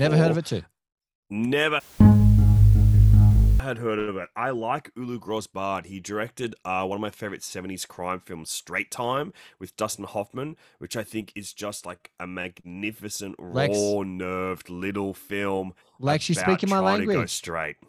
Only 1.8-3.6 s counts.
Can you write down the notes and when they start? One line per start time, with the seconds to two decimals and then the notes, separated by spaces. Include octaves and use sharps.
2.00 G#2 G#3
2.19 G#1
2.38 G#2
2.56 G#1
2.75 G#2
2.94 G#1
3.13 G#2
3.31 G#1